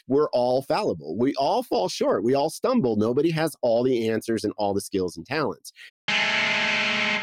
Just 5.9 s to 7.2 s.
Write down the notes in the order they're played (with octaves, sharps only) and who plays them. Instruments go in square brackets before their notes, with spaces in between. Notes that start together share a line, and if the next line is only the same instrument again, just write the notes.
[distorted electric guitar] G#3 A3